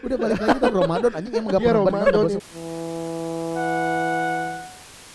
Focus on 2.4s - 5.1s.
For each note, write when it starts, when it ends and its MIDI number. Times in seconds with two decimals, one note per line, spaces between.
2.53 4.66 52
3.56 4.87 78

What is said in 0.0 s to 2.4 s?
Udah balik lagi kan Ramadan anjing emang gak Iya pernah bener Ramadan bosan.